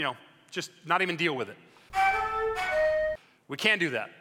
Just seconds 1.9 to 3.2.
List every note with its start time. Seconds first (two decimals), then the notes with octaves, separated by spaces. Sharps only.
1.94 G5
2.12 A4
2.55 F#5
2.70 D#5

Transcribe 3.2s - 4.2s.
We can't do that.